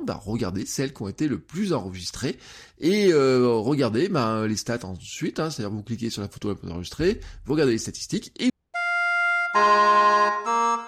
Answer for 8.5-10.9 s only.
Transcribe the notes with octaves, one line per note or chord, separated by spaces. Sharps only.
F5
G#3 F4 G#5 A#5
A#3 E6